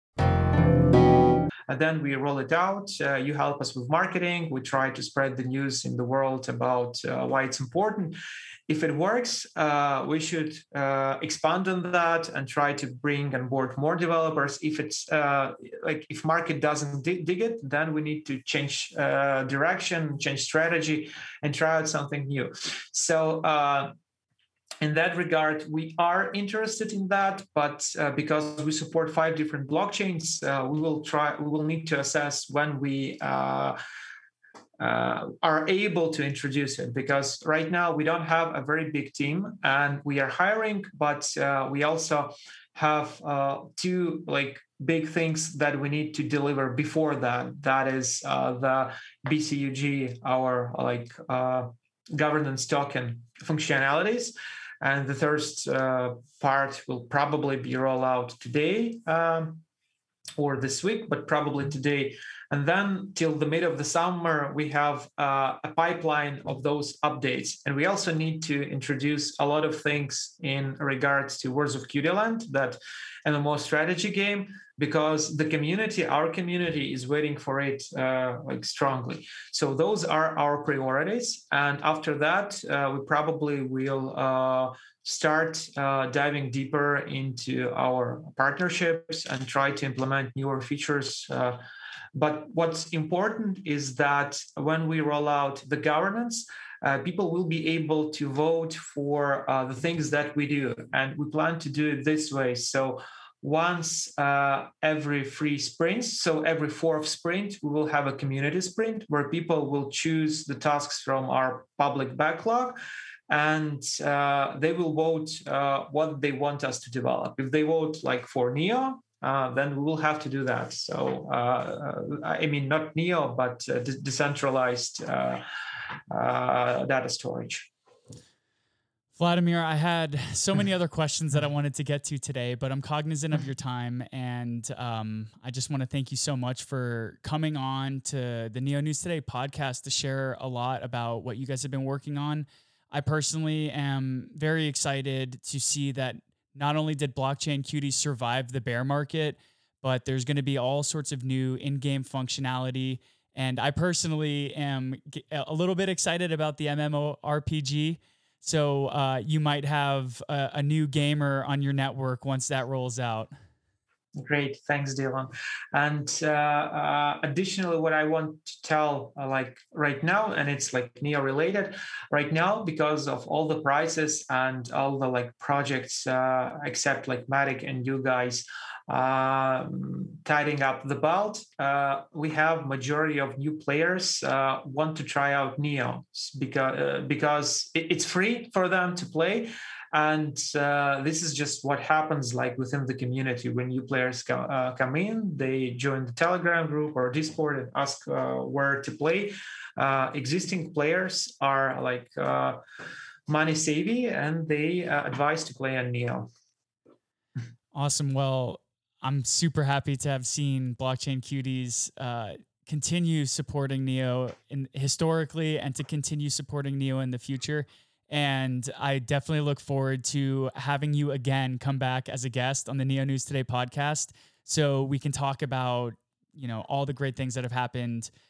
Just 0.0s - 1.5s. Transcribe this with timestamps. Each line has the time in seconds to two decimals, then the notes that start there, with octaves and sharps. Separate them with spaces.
0.18 F1 F2 C3 D#3 A#3 C4
0.53 E3 D4
0.93 B2 C#4 G4 D#5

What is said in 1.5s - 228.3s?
and then we roll it out. Uh, you help us with marketing. We try to spread the news in the world about uh, why it's important if it works, uh, we should uh, expand on that and try to bring on board more developers. If it's uh, like if market doesn't dig, it, then we need to change uh, direction, change strategy, and try out something new. So. Uh, in that regard, we are interested in that, but uh, because we support five different blockchains, we will try. We will need to assess when we uh, are able to introduce it because right now we don't have a very big team and we are hiring but uh, we also have uh, two like big things that we need to deliver before that. That is uh, the bcug our like uh, governance token functionalities. And the first uh, part will probably be rolled out today um, or this week but probably today and then till the mid of the summer, we have uh, a pipeline of those updates. And we also need to introduce a lot of things in regards to Words of Land, that MMO strategy game, because the community, our community, is waiting for it uh, like strongly. So those are our priorities. And after that, uh, we probably will uh, start uh, diving deeper into our partnerships and try to implement newer features uh, but what's important is that when we roll out the governance, uh, people will be able to vote for uh, the things that we do. And we plan to do it this way. So once uh, every three sprints, so every fourth sprint, we will have a community sprint where people will choose the tasks from our public backlog and uh, they will vote uh, what they want us to develop. If they vote like for Neo, uh, then we will have to do that. So, uh, I mean, not NEO, but uh, de- decentralized uh, uh, data storage. Vladimir, I had so many other questions that I wanted to get to today, but I'm cognizant of your time. And um, I just want to thank you so much for coming on to the Neo News Today podcast to share a lot about what you guys have been working on. I personally am very excited to see that not only did blockchain cuties survive the bear market, but there's going to be all sorts of new in-game functionality. And I personally am a little bit excited about the MMORPG. So uh, you might have a, a new gamer on your network once that rolls out. Great, thanks, Dylan. And uh, uh, additionally, what I want to tell, uh, like right now, and it's like Neo related, right now because of all the prices and all the like projects, uh, except like Matic and you guys, uh, tidying up the belt, uh, we have majority of new players uh, want to try out Neo because uh, because it's free for them to play and uh, this is just what happens like within the community. When new players come, uh, come in they join the telegram group or discord and ask uh, where to play. Uh, existing players are like uh, money savvy and they uh, advise to play on neo. Awesome. Well i'm super happy to have seen blockchain cuties continue supporting neo in historically and to continue supporting neo in the future and I definitely look forward to having you again come back as a guest on the Neo News Today podcast so we can talk about, you know, all the great things that have happened